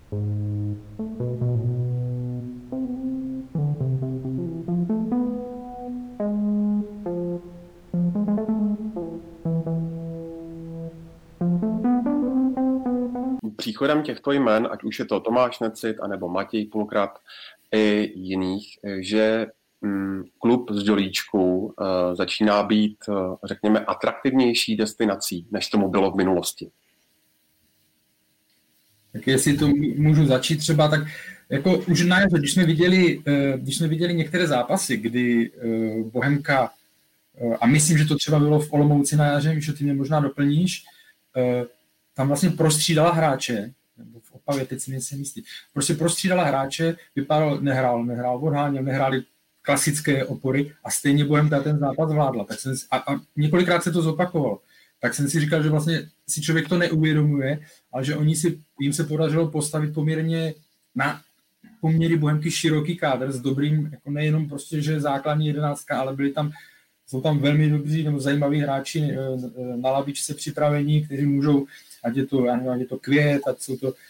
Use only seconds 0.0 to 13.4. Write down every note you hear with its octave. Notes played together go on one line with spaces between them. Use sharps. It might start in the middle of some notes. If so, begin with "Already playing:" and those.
G#2
A2
B2
B2
A2
B2
C3
B2
C3
E3
D3
C3
C3
C3
F3
E3
F3
A3
B3
G#3
F3
F3
G#3
G#3
A3
A3
G#3
F3
E3
E3
E3
F3
A3
B3
D4
B3
C4
C4
B3
B3
C4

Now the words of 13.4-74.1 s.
příchodem těchto jmen, ať už je to Tomáš Necit, anebo Matěj Pulkrat, i jiných, že mm, klub z Dolíčku uh, začíná být, uh, řekněme, atraktivnější destinací, než tomu bylo v minulosti. Tak jestli to můžu začít třeba, tak jako už na jaře, když jsme viděli, eh, když jsme viděli některé zápasy, kdy Bohemka, a myslím, že to třeba bylo v Olomouci na jaře, že ty mě možná doplníš, tam vlastně prostřídala hráče, nebo v Opavě, teď si nejsem jistý, prostě prostřídala hráče, vypadal, nehrál, nehrál, odháněl, nehráli klasické opory a stejně Bohemka ten zápas zvládla. Tak jsem, a, a několikrát se to zopakovalo. Tak jsem si říkal, že vlastně si člověk to neuvědomuje, ale že oni si, jim se podařilo postavit poměrně na poměry Bohemky široký kádr s dobrým, jako nejenom prostě, že základní jedenáctka, ale byli tam, jsou tam velmi dobří nebo zajímaví hráči eh, eh, na lavičce připravení, kteří můžou ať je to, ať je to květ, ať jsou to,